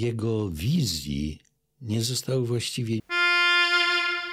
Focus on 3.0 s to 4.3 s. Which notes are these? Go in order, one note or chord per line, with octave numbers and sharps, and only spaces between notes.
F4